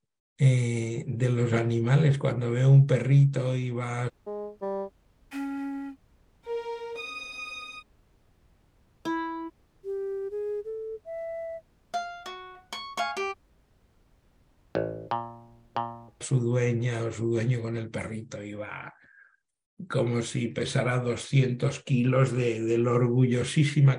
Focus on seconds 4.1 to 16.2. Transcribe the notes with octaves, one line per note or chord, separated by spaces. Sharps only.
G#3
G3
C#4
A#4
D#6
E4
G4
G#4
A4
E5
F5
F#4
C#6
F5 G#5 C#6
G4
A1
A#2
A#2